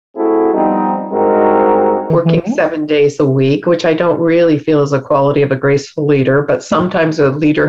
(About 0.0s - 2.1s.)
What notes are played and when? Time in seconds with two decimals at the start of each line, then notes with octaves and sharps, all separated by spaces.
0.16 A3 C4 E4 F#4 G#4 A4
0.53 F3 G3 B3 C4 D#4
1.11 G2 G#3 C4 D#4 F#4 A#4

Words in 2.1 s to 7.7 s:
working seven days a week, which I don't really feel is a quality of a graceful leader, but sometimes a leader